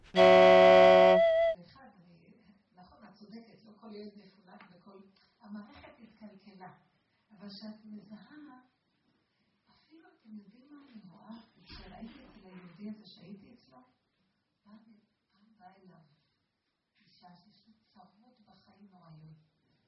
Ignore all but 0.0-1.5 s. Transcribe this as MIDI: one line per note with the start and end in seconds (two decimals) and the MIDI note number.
0.17 1.14 54
0.17 1.50 76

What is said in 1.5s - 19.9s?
זה אחד, אני, נכון, את צודקת, לא כל ילד מפונק וכל... המערכת התקלקלה. אבל כשאת מזהה, אפילו אתם יודעים מה אני רואה? כשראיתי אצל היהודי הזה שהייתי אצלו, פעם באה אליו אישה שיש לה צרות בחיים נוראיות.